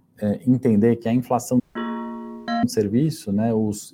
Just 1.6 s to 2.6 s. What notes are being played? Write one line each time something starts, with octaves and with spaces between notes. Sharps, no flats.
A#3 F4 G#4
A#3 F5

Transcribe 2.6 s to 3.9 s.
de serviço, né, os